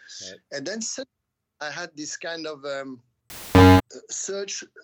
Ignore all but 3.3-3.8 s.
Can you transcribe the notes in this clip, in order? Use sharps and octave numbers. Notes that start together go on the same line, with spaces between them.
F#2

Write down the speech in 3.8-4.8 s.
search